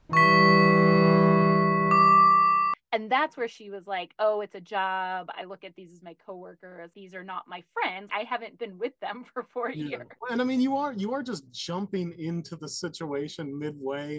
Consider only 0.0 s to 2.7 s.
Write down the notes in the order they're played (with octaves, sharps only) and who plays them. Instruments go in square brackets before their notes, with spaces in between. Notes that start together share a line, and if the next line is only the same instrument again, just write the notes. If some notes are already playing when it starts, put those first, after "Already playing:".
[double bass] E3 G3 [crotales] C#6 B6
[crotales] D6